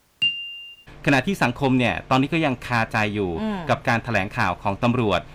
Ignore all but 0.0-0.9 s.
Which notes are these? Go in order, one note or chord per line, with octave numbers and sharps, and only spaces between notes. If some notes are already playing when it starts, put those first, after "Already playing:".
F7